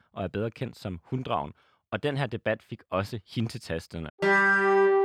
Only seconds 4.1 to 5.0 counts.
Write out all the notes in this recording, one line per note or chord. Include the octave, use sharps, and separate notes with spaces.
G3 G4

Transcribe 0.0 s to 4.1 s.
og er bedre kendt som Hundragen. Og den her debat fik også hende til tasterne.